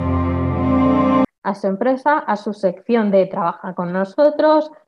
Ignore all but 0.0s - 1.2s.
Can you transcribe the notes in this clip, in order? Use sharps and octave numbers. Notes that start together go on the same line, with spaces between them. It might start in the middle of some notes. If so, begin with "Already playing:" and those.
Already playing: F2 C3 F3 C4
D3 G#3 C4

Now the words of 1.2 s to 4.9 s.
a su empresa, a su sección de trabaja con nosotros,